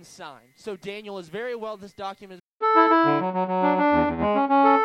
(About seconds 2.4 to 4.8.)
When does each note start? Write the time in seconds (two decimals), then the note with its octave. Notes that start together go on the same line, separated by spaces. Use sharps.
2.62 A4
2.76 E4
2.90 E4
3.05 D3
3.20 F#3
3.34 F#3
3.48 F#3
3.62 D4
3.78 D4
3.92 E2
4.07 E2
4.21 G#3
4.35 C#4
4.49 C#4
4.64 A4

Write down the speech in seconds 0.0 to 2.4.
signed. So Daniel is very well, this document